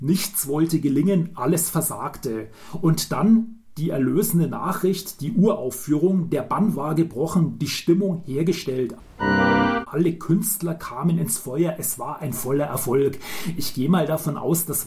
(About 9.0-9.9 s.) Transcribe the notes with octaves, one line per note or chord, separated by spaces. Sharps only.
C2 G2 A#3 C4 G4 A#5 B5 F#6